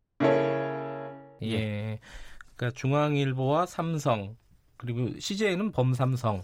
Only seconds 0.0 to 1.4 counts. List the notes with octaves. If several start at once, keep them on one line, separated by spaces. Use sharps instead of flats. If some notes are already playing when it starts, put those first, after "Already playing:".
C#3 A#3 E4 A4 C#5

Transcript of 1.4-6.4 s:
예. 예. 그러니까 중앙일보와 삼성 그리고 CJ는 범삼성.